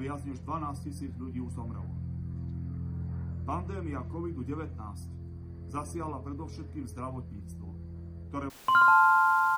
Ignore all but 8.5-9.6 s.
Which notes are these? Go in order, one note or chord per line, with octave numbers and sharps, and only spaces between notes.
C6
F6
C6
A5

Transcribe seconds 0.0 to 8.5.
viac než 12 tisíc ľudí už zomrelo. Pandémia COVID-19 zasiala predovšetkým zdravotníctvo, ktoré